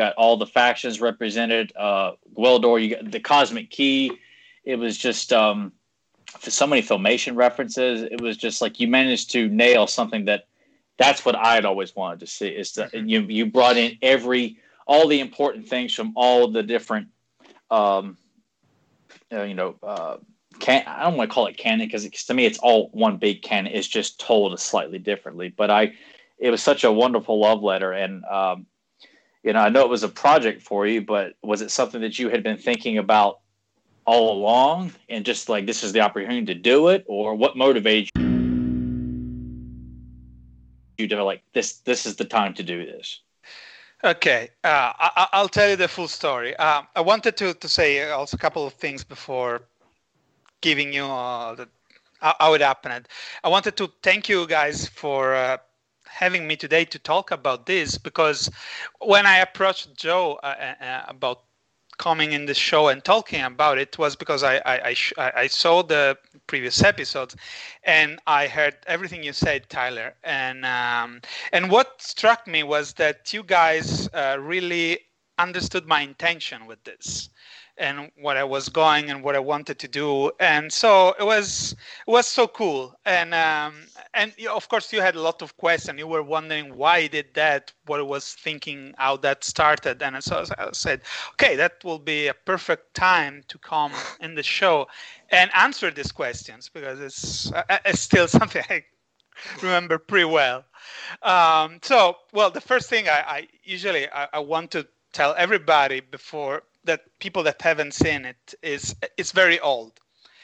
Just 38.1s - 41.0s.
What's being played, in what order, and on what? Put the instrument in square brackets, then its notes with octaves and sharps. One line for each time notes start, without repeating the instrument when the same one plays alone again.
[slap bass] B1 G#2